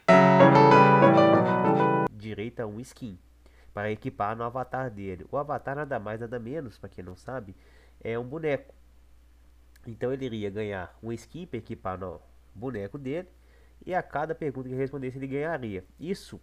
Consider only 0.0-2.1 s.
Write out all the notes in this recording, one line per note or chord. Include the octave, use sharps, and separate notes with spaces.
C#3 F#3 E5
C#3 E3 G3 C#5
A4
C#3 G3 B4
A2 E3 G3 C#5
D5
B2 F#3 D5
B4
C#3 E3 G3 A4
B4